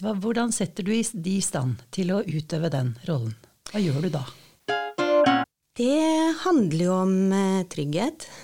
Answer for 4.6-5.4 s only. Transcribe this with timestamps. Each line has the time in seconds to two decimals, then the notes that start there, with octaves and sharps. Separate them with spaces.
4.68 G#4 F5
4.98 D4 F4 C5
5.26 A#2 C4 C#4 F4 F#5